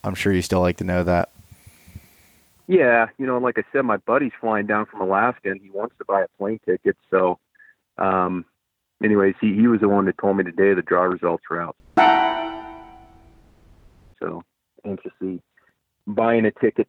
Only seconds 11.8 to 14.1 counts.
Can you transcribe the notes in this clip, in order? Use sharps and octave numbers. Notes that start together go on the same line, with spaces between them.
E4 F#5 G5 A5 A#5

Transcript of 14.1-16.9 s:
So, anxiously buying a ticket